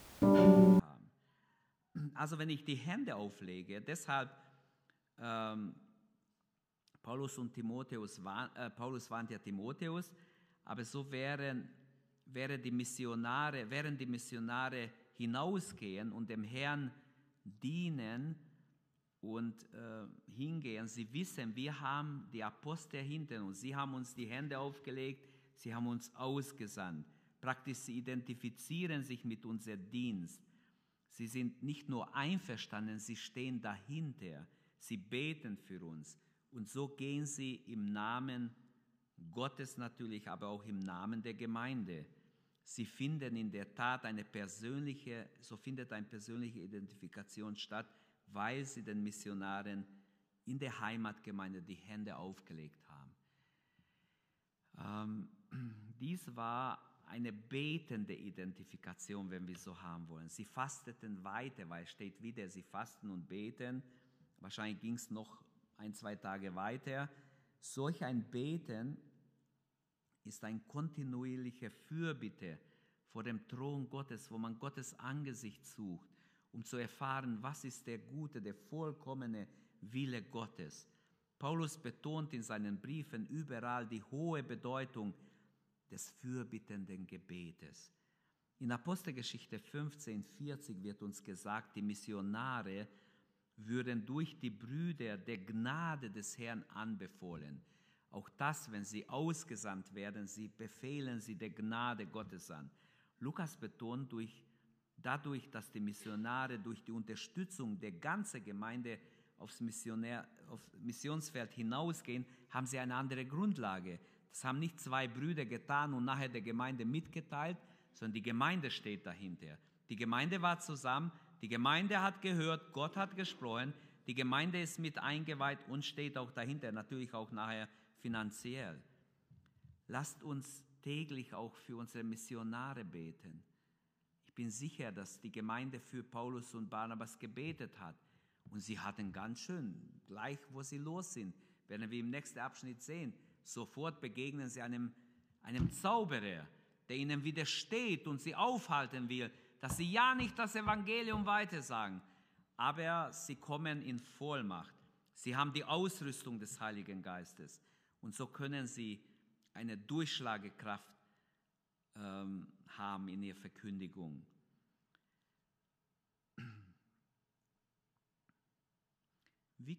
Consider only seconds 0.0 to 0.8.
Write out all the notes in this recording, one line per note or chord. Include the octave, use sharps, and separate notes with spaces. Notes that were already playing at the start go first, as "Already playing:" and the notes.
G3 D4
F#3
G3
F#3